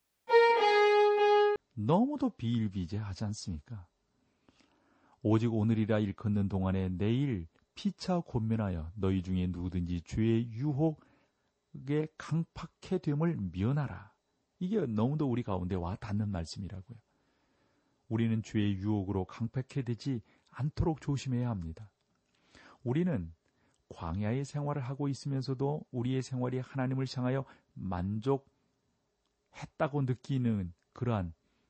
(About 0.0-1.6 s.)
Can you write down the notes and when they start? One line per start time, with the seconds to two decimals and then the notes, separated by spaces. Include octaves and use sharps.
0.30 A#4
0.59 G#4
1.18 G#4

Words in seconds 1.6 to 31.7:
너무도 비일비재하지 않습니까? 오직 오늘이라 일컫는 동안에 내일 피차 권면하여 너희 중에 누구든지 죄의 유혹에 강팍해 됨을 면하라. 이게 너무도 우리 가운데 와 닿는 말씀이라고요. 우리는 죄의 유혹으로 강팍해 되지 않도록 조심해야 합니다. 우리는 광야의 생활을 하고 있으면서도 우리의 생활이 하나님을 향하여 만족했다고 느끼는 그러한